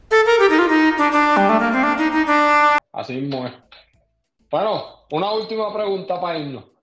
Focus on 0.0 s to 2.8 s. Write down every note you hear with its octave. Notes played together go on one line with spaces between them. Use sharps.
A4
A#4
G4
D#4
F4
D#4
D4
D4
G3
A3
A#3
C4
D4
D#4
D#4
D4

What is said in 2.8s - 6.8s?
Así mismo es. Bueno, una última pregunta para irnos.